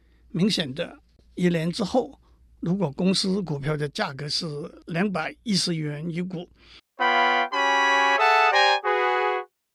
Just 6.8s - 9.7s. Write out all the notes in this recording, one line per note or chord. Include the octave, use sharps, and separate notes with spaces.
B3 F4 C#5 F5 G5 B5
C#4 F#4 G4 C#5 G#5 B5
G#4 A4 E5 F#5 A5 D#6
G4 C5 D5 G#5 A#5
F#4 G#4 B4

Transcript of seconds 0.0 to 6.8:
明显的，一年之后，如果公司股票的价格是两百一十元一股，